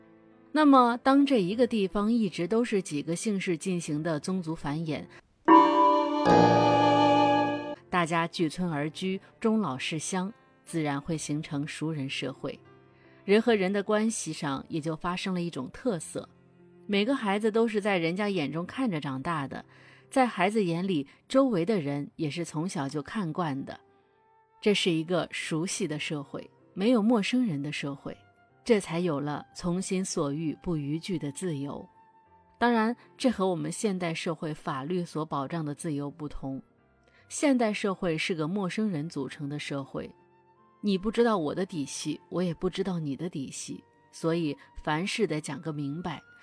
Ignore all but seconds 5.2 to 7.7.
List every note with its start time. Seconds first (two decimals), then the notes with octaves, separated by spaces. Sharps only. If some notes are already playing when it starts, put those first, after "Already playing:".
5.48 D4 E4 G4 B5
6.26 A#1 E2 G#5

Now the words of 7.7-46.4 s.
大家聚村而居，终老是乡，自然会形成熟人社会。人和人的关系上也就发生了一种特色：每个孩子都是在人家眼中看着长大的，在孩子眼里，周围的人也是从小就看惯的。这是一个熟悉的社会，没有陌生人的社会，这才有了从心所欲不逾矩的自由。当然，这和我们现代社会法律所保障的自由不同。现代社会是个陌生人组成的社会，你不知道我的底细，我也不知道你的底细，所以凡事得讲个明白，